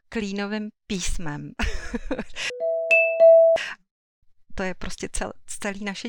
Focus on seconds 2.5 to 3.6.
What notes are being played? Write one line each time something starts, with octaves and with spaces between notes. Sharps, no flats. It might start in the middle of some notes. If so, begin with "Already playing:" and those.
Already playing: B4
E5
E5 E7
E5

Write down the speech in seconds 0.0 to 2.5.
klínovým písmem.